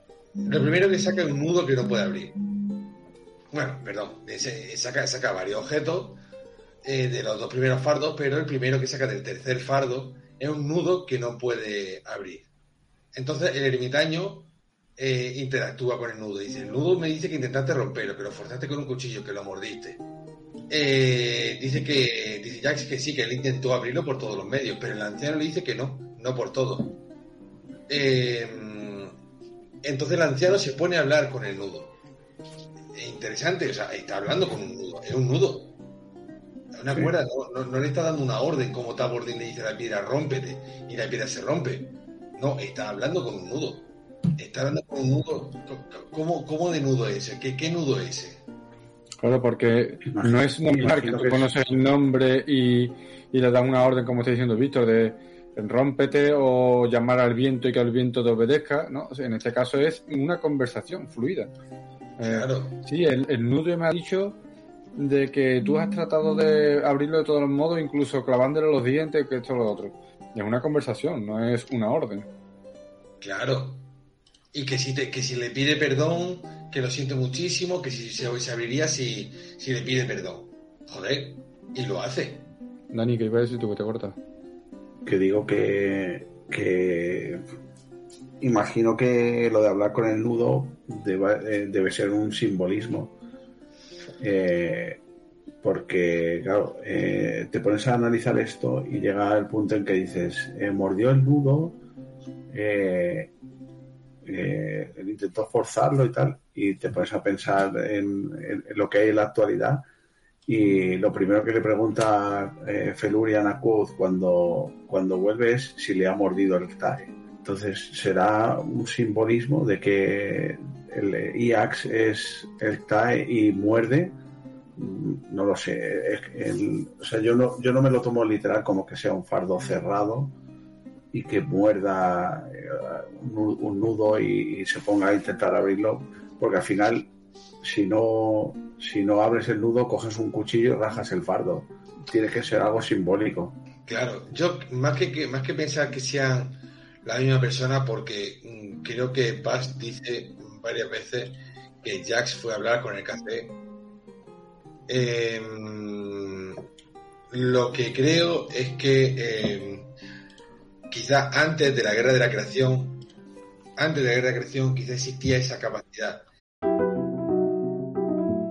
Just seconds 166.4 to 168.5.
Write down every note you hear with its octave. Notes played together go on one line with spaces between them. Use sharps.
F#3 E4 G4
F#3 G4 B4
C3 E4
C3
E4
F#3 D#4 F#4
F#3
C3
C3
F#3 E4 G4
F#3 D#4
E4
A2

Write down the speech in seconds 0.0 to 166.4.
Lo primero que saca es un nudo que no puede abrir. Bueno, perdón, saca, saca varios objetos eh, de los dos primeros fardos, pero el primero que saca del tercer fardo es un nudo que no puede abrir. Entonces el ermitaño eh, interactúa con el nudo. Dice, el nudo me dice que intentaste romperlo, que lo forzaste con un cuchillo, que lo mordiste. Eh, dice que dice Jax que sí, que él intentó abrirlo por todos los medios, pero el anciano le dice que no, no por todo. Eh, entonces el anciano se pone a hablar con el nudo. Es interesante, o sea, está hablando con un nudo, es un nudo. Una Sí. cuerda, no, no- no le está dando una orden como Tabordín le dice a la piedra, rómpete, y la piedra se rompe. No, está hablando con un nudo. Está hablando con un nudo. ¿Cómo, cómo de nudo es ese? ¿Qué, qué nudo es ese? Claro, porque no es normal que tú conoces el nombre y, y le das una orden, como está diciendo Víctor, de rómpete o llamar al viento y que el viento te obedezca, ¿no? O sea, en este caso es una conversación fluida. Eh, Claro. Sí, el, el nudo me ha dicho de que tú has tratado de abrirlo de todos los modos, incluso clavándole los dientes, que esto lo otro. Es una conversación, no es una orden. Claro. Y que si, te, que si le pide perdón, que lo siente muchísimo, que si se, se abriría si, si le pide perdón. Joder, y lo hace. Dani, que iba a decir tú que te cortas. que digo que, que imagino que lo de hablar con el nudo debe, eh, debe ser un simbolismo. Eh, porque, claro, eh, te pones a analizar esto y llega el punto en que dices, eh, mordió el nudo, eh, eh, intentó forzarlo y tal, y te pones a pensar en, lo que hay en la actualidad. Y lo primero que le pregunta eh, Felurian a Quoth cuando, cuando vuelve es si le ha mordido el TAE. Entonces será un simbolismo de que el IAX es el TAE y muerde. Mm, No lo sé. o sea, yo no, yo no me lo tomo literal como que sea un fardo cerrado que muerda eh, un, nu- un nudo y, se ponga a intentar abrirlo, porque al final, si no, si no abres el nudo, coges un cuchillo y rajas el fardo. Tiene que ser algo simbólico. Claro, yo más que, que- más que pensar que sean la misma persona, porque mm, creo que Paz dice varias veces que Jax fue a hablar con el café. Em, lo que creo es que em, quizás antes de la guerra de la creación, antes de la guerra de la creación, quizás existía esa capacidad,